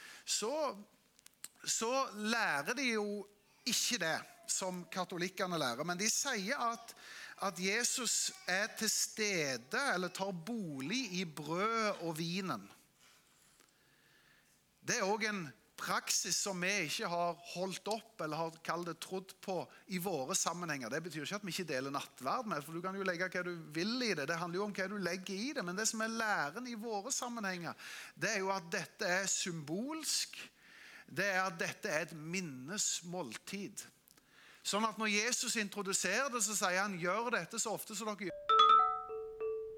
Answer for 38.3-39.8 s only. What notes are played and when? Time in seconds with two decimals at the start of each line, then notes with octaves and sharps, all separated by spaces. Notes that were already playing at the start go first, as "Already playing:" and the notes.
Already playing: D5
38.49 A4 E6
38.59 D#6
38.69 E6
38.79 F#5
39.09 A4
39.40 A4